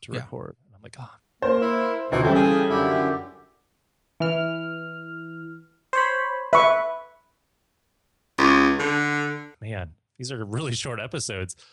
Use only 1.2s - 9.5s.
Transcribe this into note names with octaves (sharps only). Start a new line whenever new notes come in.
A#3 A#4 C5
E4
D2 B2 E3 D#4 F4 F#4 C5
C#3 E3 G3 C4 A4
G#4 G5 D#6
F#2 D3 E4 G4
E3 F6
C5 C#5 B5
B4 E5 C#6
C#2
D3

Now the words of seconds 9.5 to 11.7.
man, these are really short episodes.